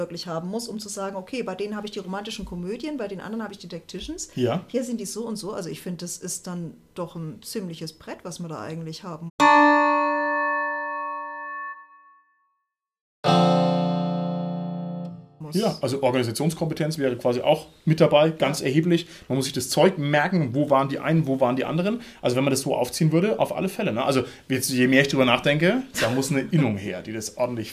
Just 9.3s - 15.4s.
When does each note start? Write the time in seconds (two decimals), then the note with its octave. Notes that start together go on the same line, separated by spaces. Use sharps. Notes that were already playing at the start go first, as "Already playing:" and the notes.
9.40 D4 A#5 C#6 A6
13.24 D3 F3 C4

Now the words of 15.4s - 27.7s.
muss. Ja, also Organisationskompetenz wäre quasi auch mit dabei, ganz ja. erheblich. Man muss sich das Zeug merken, wo waren die einen, wo waren die anderen. Also wenn man das so aufziehen würde, auf alle Fälle. Ne? Also jetzt, je mehr ich drüber nachdenke, da muss eine Innung her, die das ordentlich